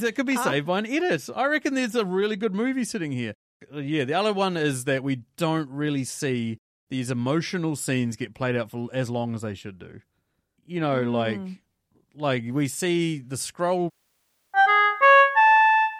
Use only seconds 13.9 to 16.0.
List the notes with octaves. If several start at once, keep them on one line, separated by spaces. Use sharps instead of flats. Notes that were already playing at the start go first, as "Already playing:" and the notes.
G5
G#4
C#5
A5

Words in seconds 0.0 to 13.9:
that could be saved by an edit. I reckon there's a really good movie sitting here. Yeah, the other one is that we don't really see these emotional scenes get played out for as long as they should do. You know, like like we see the scroll